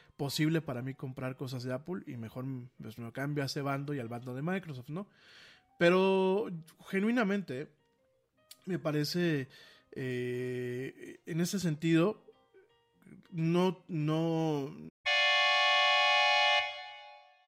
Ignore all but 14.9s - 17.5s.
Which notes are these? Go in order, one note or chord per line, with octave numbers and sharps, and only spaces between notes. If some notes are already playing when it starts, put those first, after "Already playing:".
D5 F5 F#5 G#5 C#6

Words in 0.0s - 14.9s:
posible para mí comprar cosas de Apple y mejor pues, me cambio a ese bando y al bando de Microsoft, ¿no? Pero genuinamente me parece, eh, en ese sentido, no, no,